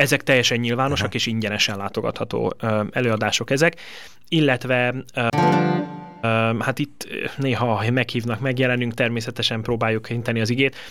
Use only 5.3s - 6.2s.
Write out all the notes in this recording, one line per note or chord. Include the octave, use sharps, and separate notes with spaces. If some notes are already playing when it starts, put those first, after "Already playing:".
D3 F3 G3 B3 D4